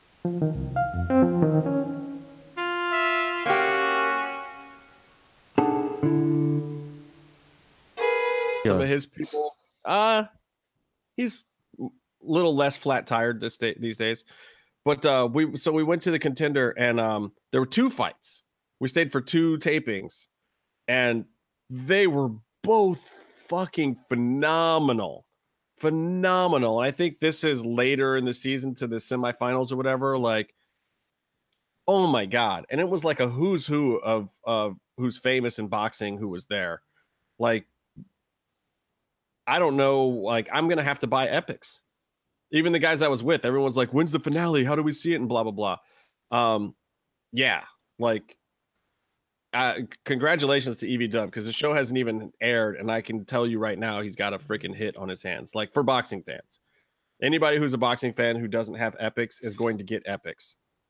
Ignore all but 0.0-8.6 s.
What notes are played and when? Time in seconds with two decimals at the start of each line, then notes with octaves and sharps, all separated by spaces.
0.25 F3
0.42 D#3
0.55 C2
0.76 F5
0.94 F2
1.10 C4
1.22 F3
1.42 D#3
1.66 C#4
2.57 F4
2.93 E5
3.46 A#3 C#4 F#4 G4
5.58 D4 D#4 G#4 A4 F#5 A5
6.03 D3 E4
7.98 G#4 A#4 B4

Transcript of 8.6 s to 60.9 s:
some of his people. Uh he's a little less flat tired this day these days. But uh we so we went to the contender and um there were two fights. We stayed for two tapings and they were both fucking phenomenal. Phenomenal. And I think this is later in the season to the semifinals or whatever. Like, oh my god. And it was like a who's who of of who's famous in boxing who was there. Like I don't know. Like, I'm gonna have to buy EPIX. Even the guys I was with, everyone's like, "When's the finale? How do we see it?" And blah blah blah. Um, yeah, like, uh, congratulations to Evie Dub because the show hasn't even aired, and I can tell you right now, he's got a freaking hit on his hands. Like for boxing fans, anybody who's a boxing fan who doesn't have EPIX is going to get EPIX.